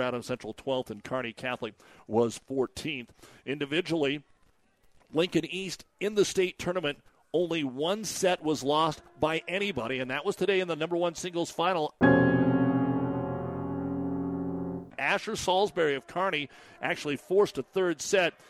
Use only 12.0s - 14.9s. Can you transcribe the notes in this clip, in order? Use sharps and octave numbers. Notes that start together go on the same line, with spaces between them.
F1 F2 B2 C4 C#4 G#6